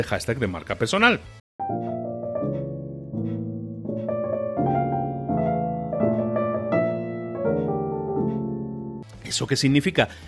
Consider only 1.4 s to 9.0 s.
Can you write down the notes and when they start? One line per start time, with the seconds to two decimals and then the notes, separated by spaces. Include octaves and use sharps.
1.60 G5
1.69 A#2 F3 A#3 F5
1.87 E5
2.05 D5
2.23 D5
2.35 D5
2.41 C#2 C#3 E3 C#5
3.13 A2 E3 A#3
3.85 A#2 A3 C#5
4.08 D5
4.24 C#5
4.33 D5
4.57 D2 C#3 F3 A#3 F5
4.66 G5
4.75 F5
4.92 G5
5.28 E2 C#3 E3 A3 F5
5.37 E5
5.46 F5
5.93 D5
6.00 A#2 A3 E5
6.18 D5
6.36 D5
6.54 D5
6.72 A#2 F3 A#3 E5
7.35 C#5
7.44 E2 D3 A3 A#4
7.68 G4
7.92 A4
8.08 G4
8.16 C#2 C#3 F3 A3 A4